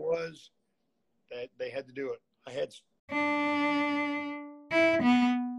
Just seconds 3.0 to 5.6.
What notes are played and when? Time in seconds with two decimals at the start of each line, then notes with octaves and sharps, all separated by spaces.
3.11 D4
4.72 E4
5.03 B3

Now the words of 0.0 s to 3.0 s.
was, that they had to do it. I had